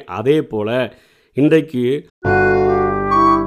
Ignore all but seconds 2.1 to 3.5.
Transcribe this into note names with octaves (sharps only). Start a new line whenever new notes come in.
G1 F#4 F5 F#6 D#7
G4
E4 C#6